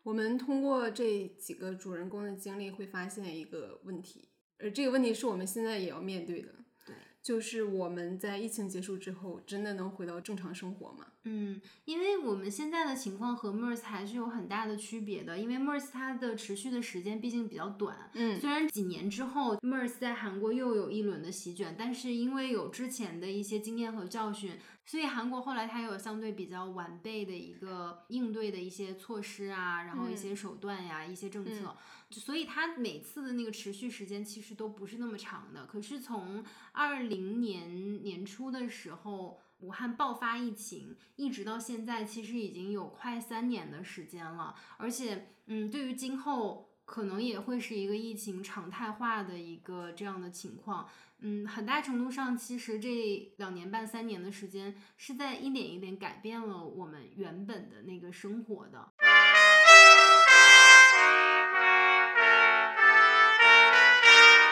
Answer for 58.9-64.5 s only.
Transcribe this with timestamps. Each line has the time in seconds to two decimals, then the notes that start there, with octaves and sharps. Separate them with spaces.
59.02 G#3 C#4 F4 D5
59.33 D#5
59.64 A#3 D#4 G4 E5
59.96 E5
60.26 A#3 C#4 E4 G4 C5
60.90 A#3 D#4 F#4
61.52 A#3 C#4 F#4
62.15 A3 C#4 F#4 A#4
62.77 B3 E4 G4 A4
63.39 A3 C#4 F#4 A#4
63.71 B4
64.01 G3 B3 D#4 F#4 A#4